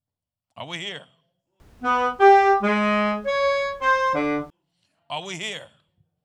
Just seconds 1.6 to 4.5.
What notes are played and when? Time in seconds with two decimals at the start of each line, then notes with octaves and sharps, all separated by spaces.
1.83 B3
2.20 G4
2.62 G#3
3.26 C#5
3.81 C5
4.14 D3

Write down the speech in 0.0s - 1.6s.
Are we here?